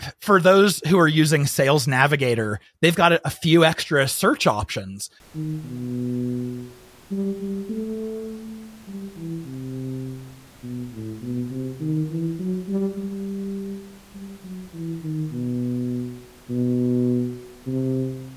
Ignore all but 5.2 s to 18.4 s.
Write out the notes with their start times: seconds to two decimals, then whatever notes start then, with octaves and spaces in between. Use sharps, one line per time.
5.34 D#3
5.64 B2
7.11 G3
7.41 G3
7.69 A3
8.87 G3
9.16 E3
9.46 C3
10.63 B2
10.92 A2
11.22 B2
11.51 C3
11.80 D#3
12.10 E3
12.39 F#3
12.68 G3
12.97 G3
14.14 G3
14.44 F#3
14.73 E3
15.03 D#3
15.32 B2
16.50 B2
17.67 C3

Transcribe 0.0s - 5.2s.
for those who are using Sales Navigator, they've got a, a few extra search options,